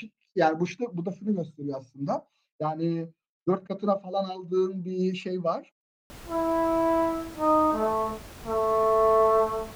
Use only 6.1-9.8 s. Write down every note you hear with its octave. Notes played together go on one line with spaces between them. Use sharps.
E4
D#4
A3
A3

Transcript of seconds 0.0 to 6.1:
Yani bu işte bu da şunu gösteriyor aslında. Yani dört katına falan aldığın bir şey var.